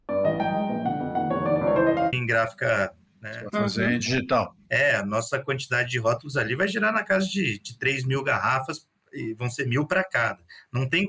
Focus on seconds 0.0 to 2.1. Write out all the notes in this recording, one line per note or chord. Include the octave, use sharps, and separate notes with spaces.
G2 D5
A1 D#5
F#3 G5
G#3
A#1
D3 F#5
F2
D#2 F#5
F1 C#5
D#3 D5
D5
C#2
C#5
E3 C5
D#5
E3
F5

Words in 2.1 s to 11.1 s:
em gráfica. Né? Fazer em digital. É, a nossa quantidade de rótulos ali vai girar na casa de, de 3 mil garrafas e vão ser mil para cada. Não tem